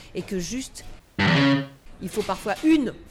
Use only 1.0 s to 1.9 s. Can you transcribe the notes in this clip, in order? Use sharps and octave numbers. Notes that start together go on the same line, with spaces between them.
G2
E2
C#3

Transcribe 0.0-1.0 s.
et que juste,